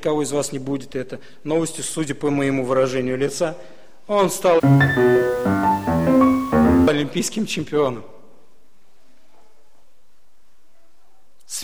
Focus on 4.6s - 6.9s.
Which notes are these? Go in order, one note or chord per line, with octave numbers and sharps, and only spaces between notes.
C#3
A6
B2
B3
G2
A5
E2
C4
C#6
D#2
F2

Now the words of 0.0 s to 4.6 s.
кого из вас не будет это новостью, судя по моему выражению лица, он стал